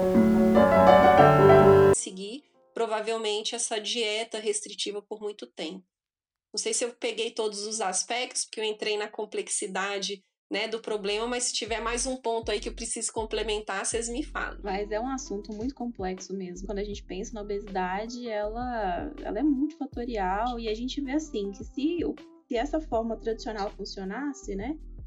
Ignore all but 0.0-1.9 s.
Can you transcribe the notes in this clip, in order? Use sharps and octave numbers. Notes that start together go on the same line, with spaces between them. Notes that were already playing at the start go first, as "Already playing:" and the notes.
Already playing: F#3
A2
F#3
F#2 D5
E5
F#2
D5 F#5
F#2
D5 F#5
D3 E5 G5
G2
E5 G5
G2